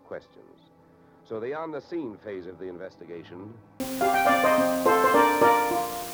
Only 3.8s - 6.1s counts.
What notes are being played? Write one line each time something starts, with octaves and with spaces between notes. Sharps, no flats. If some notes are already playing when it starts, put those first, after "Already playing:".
Already playing: C4
G4 F5
G5
C4 D5 F5
C5 D#5
C4
F4 A4 C5
C5
D4 A#4 D5
F4 A#4 D5
F4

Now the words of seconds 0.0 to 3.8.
questions. So the on the scene phase of the investigation